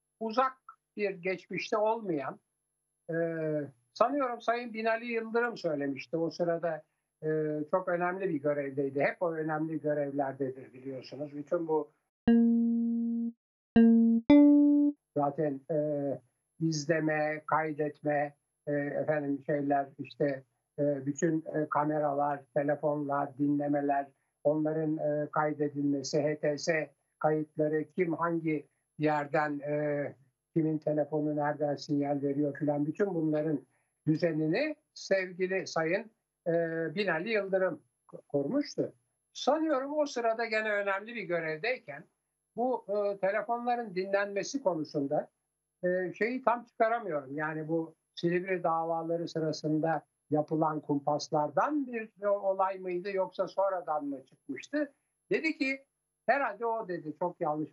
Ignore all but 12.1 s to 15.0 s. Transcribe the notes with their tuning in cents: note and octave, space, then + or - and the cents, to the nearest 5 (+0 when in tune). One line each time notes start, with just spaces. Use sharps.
A#3 -5
A#3 -30
D4 -20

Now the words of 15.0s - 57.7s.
zaten e, izleme, kaydetme, e, efendim şeyler işte e, bütün e, kameralar, telefonlar, dinlemeler, onların e, kaydedilmesi, HTS kayıtları, kim hangi yerden e, kimin telefonu nereden sinyal veriyor filan bütün bunların düzenini sevgili Sayın e, Binali Yıldırım kurmuştu. Sanıyorum o sırada gene önemli bir görevdeyken bu e, telefonların dinlenmesi konusunda e, şeyi tam çıkaramıyorum. Yani bu Silivri davaları sırasında yapılan kumpaslardan bir olay mıydı yoksa sonradan mı çıkmıştı? Dedi ki Herhalde o dedi çok yanlış